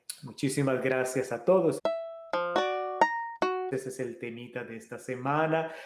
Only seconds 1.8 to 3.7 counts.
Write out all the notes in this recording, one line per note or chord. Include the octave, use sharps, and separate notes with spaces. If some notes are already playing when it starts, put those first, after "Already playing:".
E5
F3
F#4 D5
A#5
F#4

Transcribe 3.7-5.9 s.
Ese es el temita de esta semana.